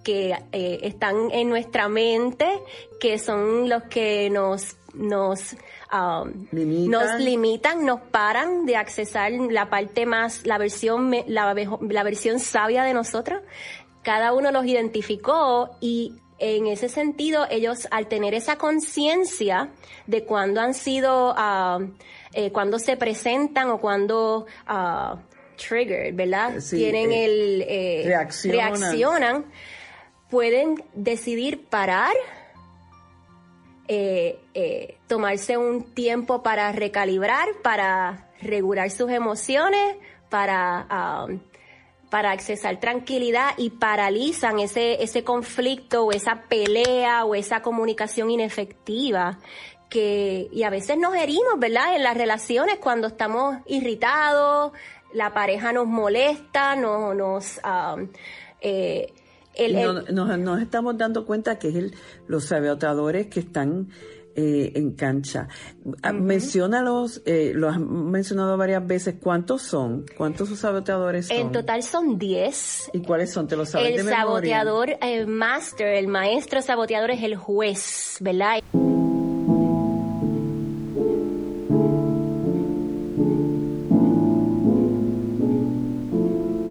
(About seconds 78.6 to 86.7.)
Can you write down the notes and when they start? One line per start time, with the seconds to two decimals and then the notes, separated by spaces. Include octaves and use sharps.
78.74 E3 G#3 C4
79.48 A2 E3 B3 E4
80.21 D3 A3 E4 A4
80.95 G#3 D4 F4 A4
81.69 D3 A3 E4 G#4
82.43 F3 A3 D4
83.17 D3 F3 A3 D4 G#4
83.91 A2 E3 B3 D4 F4
84.64 A2 G#3 B3 F4
85.38 B2 G#3 D4 G#4
86.12 F3 A3 E4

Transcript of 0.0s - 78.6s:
que eh, están en nuestra mente, que son los que nos nos um, limitan. nos limitan, nos paran de accesar la parte más, la versión, la, la versión sabia de nosotros. Cada uno los identificó y en ese sentido ellos al tener esa conciencia de cuando han sido, uh, eh, cuando se presentan o cuando uh, triggered, ¿verdad? Sí, Tienen eh, el eh, reaccionan. reaccionan, pueden decidir parar eh, eh, tomarse un tiempo para recalibrar, para regular sus emociones, para, um, para accesar tranquilidad y paralizan ese, ese conflicto o esa pelea o esa comunicación inefectiva que, y a veces nos herimos, ¿verdad? En las relaciones cuando estamos irritados, la pareja nos molesta, no, nos, um, eh, el, no- nos, nos estamos dando cuenta que es el, los saboteadores que están eh, en cancha. Ah, Menciónalos, eh, lo has mencionado varias veces. ¿Cuántos son? ¿Cuántos saboteadores son? en total son 10. ¿Y cuáles son? ¿Te lo sabes El de memoria? saboteador, el master, el maestro saboteador es el juez, ¿verdad?